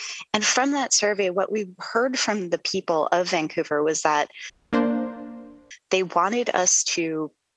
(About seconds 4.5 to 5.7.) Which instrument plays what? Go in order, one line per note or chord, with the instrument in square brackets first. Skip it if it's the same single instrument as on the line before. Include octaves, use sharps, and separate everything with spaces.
[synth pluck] A#3 D4 C5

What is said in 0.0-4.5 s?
And from that survey, what we heard from the people of Vancouver was that